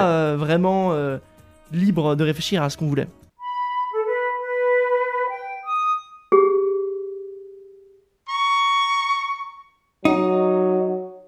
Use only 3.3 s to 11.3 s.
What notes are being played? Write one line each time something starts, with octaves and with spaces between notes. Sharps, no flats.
B5
A4
B4
B4
G5
D#6
G4 G#4
A#5 C#6
F#3 D#4